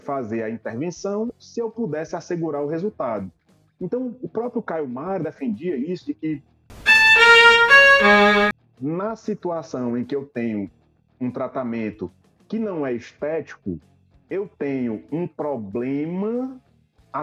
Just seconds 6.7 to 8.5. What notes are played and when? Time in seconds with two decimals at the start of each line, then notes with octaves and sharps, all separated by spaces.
6.86 A5
7.17 A#4
7.69 C#5
8.02 G#3